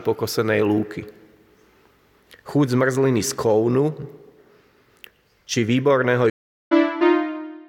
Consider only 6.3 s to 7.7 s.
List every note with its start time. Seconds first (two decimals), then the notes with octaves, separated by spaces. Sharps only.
6.71 D4 E4
7.01 D#4 F4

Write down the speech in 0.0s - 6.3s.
pokosenej lúky. Chuť zmrzliny z kounu či výborného